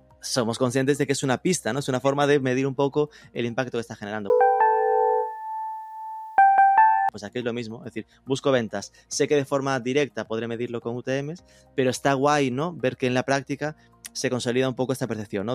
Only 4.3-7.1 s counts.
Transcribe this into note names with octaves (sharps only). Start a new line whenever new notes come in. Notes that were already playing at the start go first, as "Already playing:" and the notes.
Already playing: A4 B4
G5
A5
G5
G5
A5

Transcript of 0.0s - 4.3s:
somos conscientes de que es una pista, ¿no? Es una forma de medir un poco el impacto que está generando.